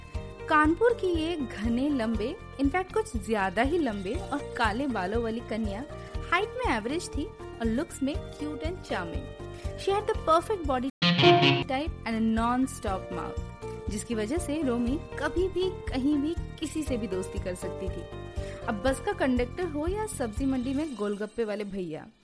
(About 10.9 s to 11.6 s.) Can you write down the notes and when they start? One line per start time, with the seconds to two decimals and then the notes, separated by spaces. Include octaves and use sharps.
11.03 F3
11.19 C#3
11.23 D#3 F4
11.43 C#3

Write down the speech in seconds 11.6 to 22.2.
type and non stop mouth जिसकी वजह से रोमी कभी भी, कहीं भी किसी से भी दोस्ती कर सकती थी। अब बस का कंडक्टर हो या सब्ज़ी मंडी में गोलगप्पे वाले भैया,